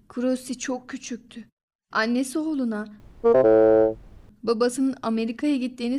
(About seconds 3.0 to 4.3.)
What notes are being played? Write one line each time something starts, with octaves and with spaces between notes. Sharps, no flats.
A#3
C3
A2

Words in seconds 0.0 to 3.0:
Crossi çok küçüktü. Annesi oğluna